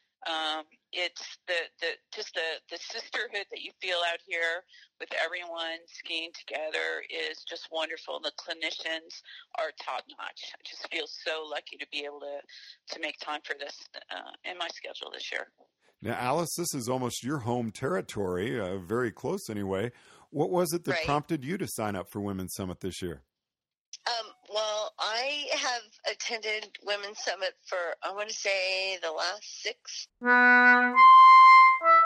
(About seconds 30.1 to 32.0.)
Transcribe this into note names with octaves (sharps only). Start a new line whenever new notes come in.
B3
C6
E5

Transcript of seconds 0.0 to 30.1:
Um, it's the, the just the, the sisterhood that you feel out here with everyone skiing together is just wonderful. The clinicians are top notch. I just feel so lucky to be able to to make time for this uh, in my schedule this year. Now, Alice, this is almost your home territory, uh, very close anyway. What was it that Right. prompted you to sign up for Women's Summit this year? Um, well, I have attended Women's Summit for, I want to say, the last six